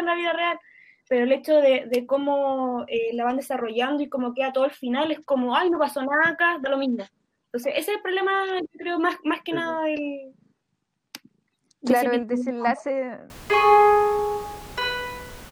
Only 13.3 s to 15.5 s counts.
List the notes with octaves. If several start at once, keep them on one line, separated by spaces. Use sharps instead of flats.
G#4 A4 G#5 C#6
B4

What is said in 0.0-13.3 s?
en la vida real. Pero el hecho de, de cómo eh, la van desarrollando y cómo queda todo el final es como, ay, no pasó nada acá, da lo mismo. Entonces, ese es el problema, yo creo, más, más que nada del... claro, el desenlace